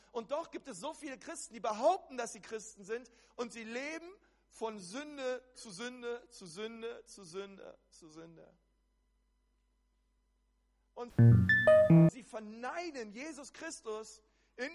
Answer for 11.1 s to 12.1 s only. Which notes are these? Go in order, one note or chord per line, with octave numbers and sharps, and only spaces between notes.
A#2
F#2
A6
D#5
E3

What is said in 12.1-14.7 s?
sie verneinen Jesus Christus in